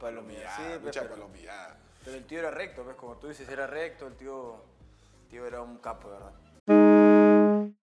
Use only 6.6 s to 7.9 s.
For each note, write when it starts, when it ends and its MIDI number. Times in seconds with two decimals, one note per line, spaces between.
6.69 7.65 56
6.69 7.44 63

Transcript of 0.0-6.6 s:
Palomillada, sí, pues, mucha pero- palomillada. Pero el tío era recto, ¿ves? Como tú dices, era recto, el tío, el tío era un capo, de ¿verdad?